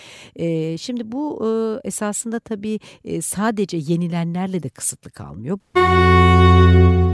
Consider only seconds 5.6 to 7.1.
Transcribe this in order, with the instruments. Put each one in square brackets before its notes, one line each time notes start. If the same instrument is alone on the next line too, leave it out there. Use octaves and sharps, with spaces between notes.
[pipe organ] F2 [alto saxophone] F#4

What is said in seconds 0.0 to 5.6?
E, şimdi bu e, esasında tabii e, sadece yenilenlerle de kısıtlı kalmıyor.